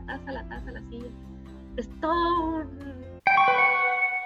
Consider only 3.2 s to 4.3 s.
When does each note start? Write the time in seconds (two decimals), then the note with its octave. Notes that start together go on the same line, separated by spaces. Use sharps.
3.27 G5
3.37 C#6
3.48 B4
3.58 F#5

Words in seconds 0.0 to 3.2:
taza, la taza, la silla. Es todo un,